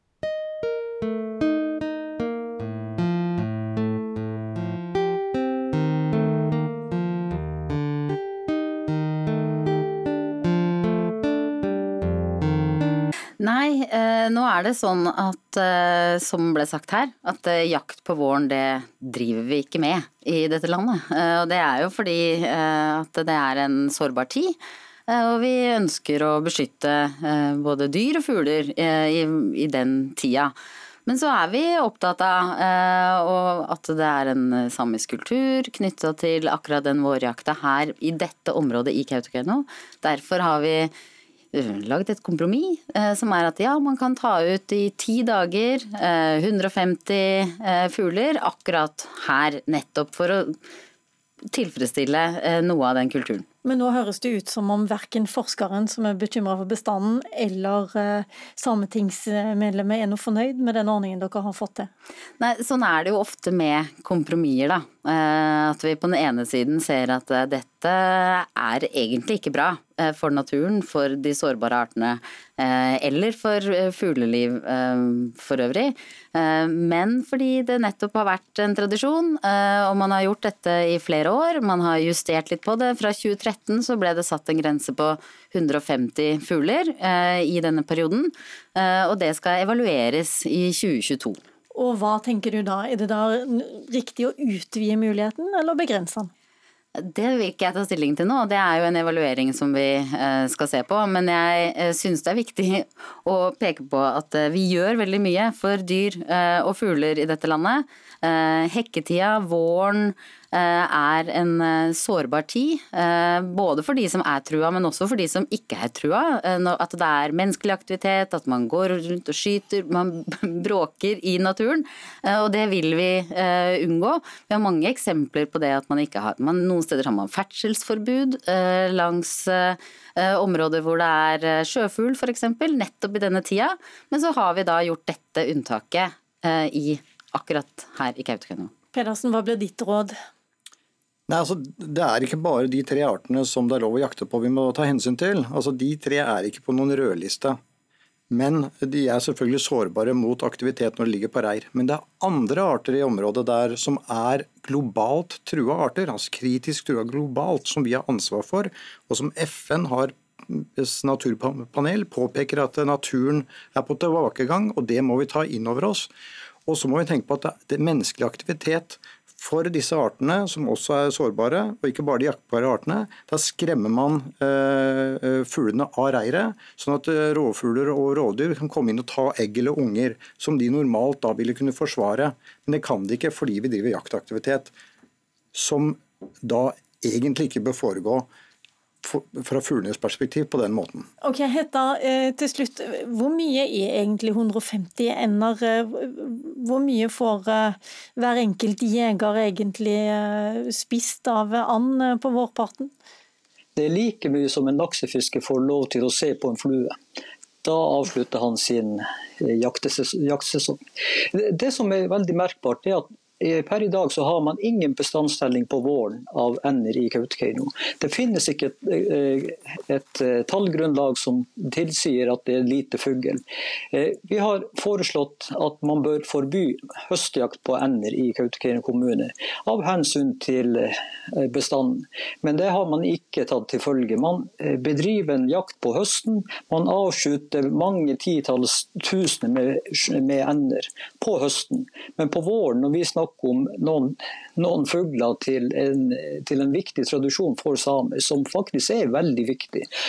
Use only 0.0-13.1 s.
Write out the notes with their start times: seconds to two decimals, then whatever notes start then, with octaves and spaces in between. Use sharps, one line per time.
0.23 D#5
0.63 A#4
1.02 A3
1.41 D#4
1.81 D#4
2.20 A#3
2.60 A2
2.98 F3
3.38 A2
3.77 A3
4.16 A2
4.56 F3
4.95 G4
5.34 C4
5.73 D#3
6.13 A3
6.52 A#3
6.92 F3
7.31 D#2
7.70 D3
8.09 G4
8.48 D#4
8.88 D#3
9.27 A3
9.66 G4
10.06 D4
10.44 F3
10.84 A3
11.24 D4
11.63 G3
12.02 F2
12.42 D#3
12.81 D4